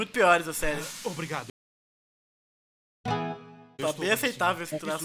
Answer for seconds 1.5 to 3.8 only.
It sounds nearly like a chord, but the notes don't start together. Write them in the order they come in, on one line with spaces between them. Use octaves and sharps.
B3 E3 G#4